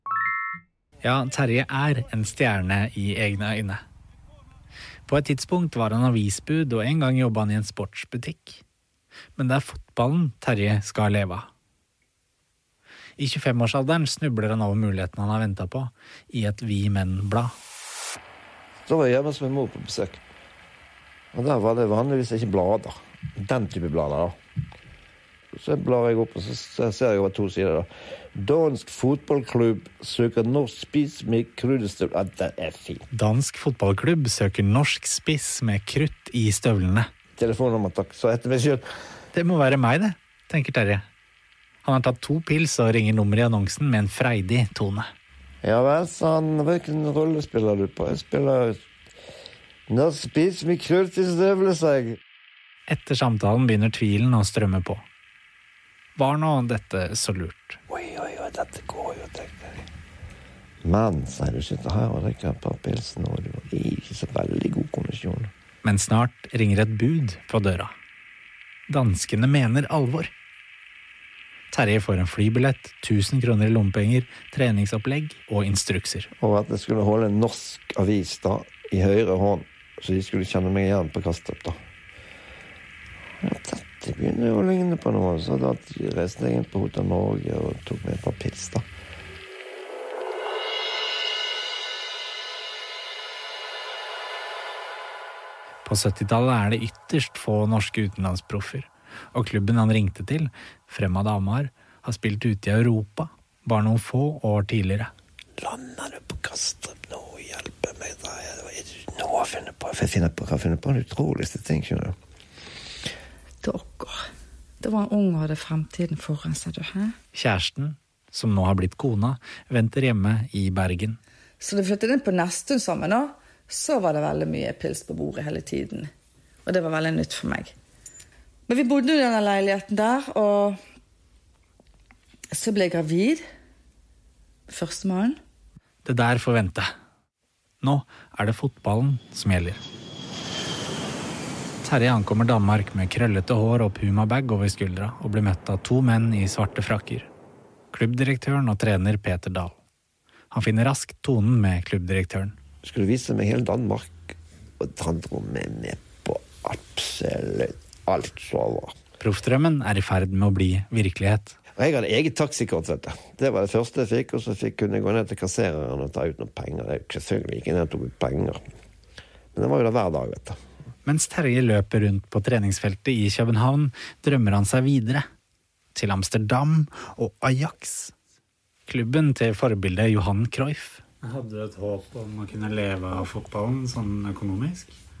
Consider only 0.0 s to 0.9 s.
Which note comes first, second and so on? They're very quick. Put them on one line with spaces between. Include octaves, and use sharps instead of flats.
C#6 E6 A6 A#6 C7